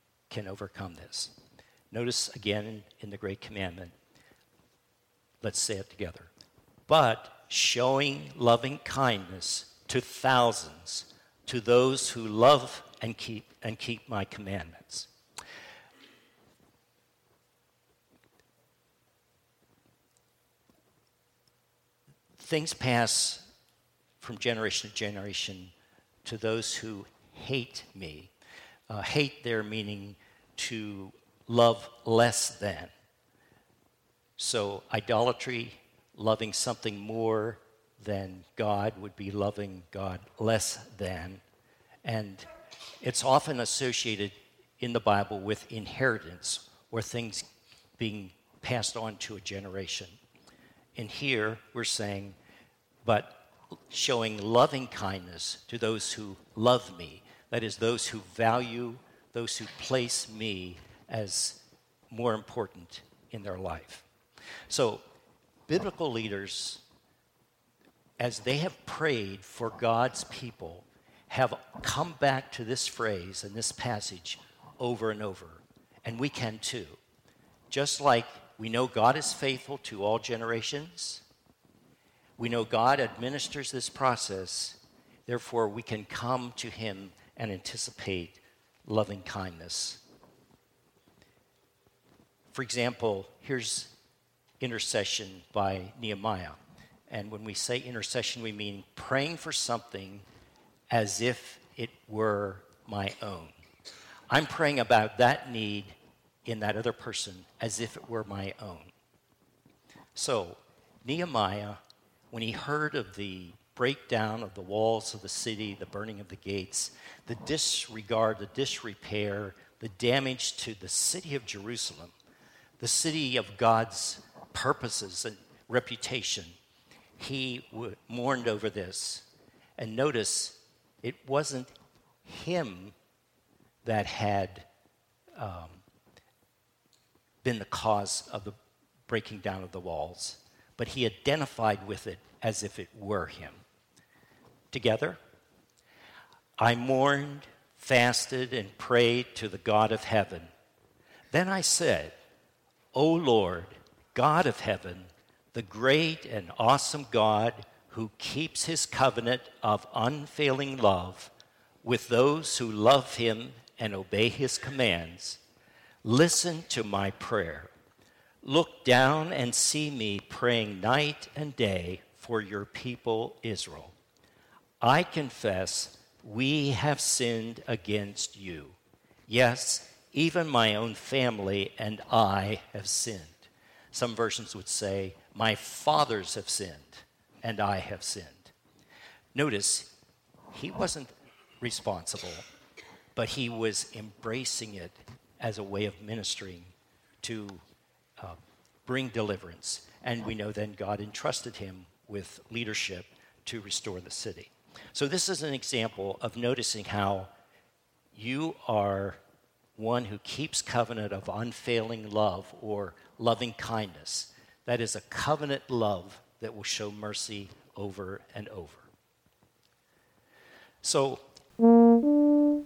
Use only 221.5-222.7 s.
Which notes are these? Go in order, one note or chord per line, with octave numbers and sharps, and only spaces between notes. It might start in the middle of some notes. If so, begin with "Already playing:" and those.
A#3
D4